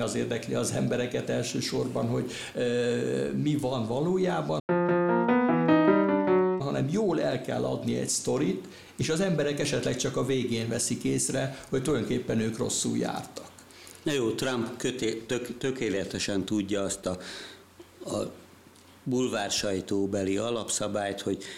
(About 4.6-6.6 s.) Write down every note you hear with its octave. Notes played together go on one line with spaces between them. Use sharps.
F3
F3
A#3
B3
E3
D#4
G3
D4
F#3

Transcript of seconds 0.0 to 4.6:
az érdekli az embereket elsősorban, hogy e, mi van valójában,